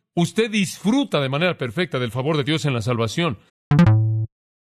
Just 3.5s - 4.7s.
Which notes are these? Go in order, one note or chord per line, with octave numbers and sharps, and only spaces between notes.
D3
F3
A2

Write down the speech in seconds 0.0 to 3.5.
Usted disfruta de manera perfecta del favor de Dios en la salvación.